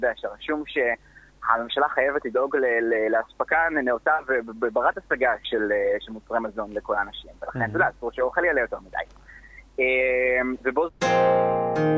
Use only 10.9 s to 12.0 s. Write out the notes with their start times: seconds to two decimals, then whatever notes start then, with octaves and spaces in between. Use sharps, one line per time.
11.01 A#2 F3 G#3 C4
11.76 D#3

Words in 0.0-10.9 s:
יודע, שרשום שהממשלה חייבת לדאוג לאספקה נאותה ובברת השגה של, של מוצרי מזון לכל האנשים, ולכן, אתה יודע, אסור שאוכל יעלה יותר מדי. אמ, ובו